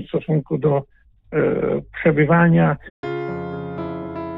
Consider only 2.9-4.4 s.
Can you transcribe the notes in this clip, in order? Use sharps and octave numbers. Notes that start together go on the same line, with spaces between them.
C#3 F4
F2
C#3
F2 E4
F2
E4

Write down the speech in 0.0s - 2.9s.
w stosunku do e, przebywania,